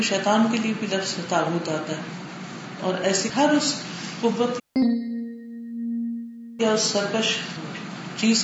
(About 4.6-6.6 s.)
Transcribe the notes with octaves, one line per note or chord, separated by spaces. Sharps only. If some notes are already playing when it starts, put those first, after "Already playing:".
C4
A#3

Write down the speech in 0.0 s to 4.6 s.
شیطان کے لیے بھی لفظ تابوت آتا ہے۔ اور ایسی ہر اس قوت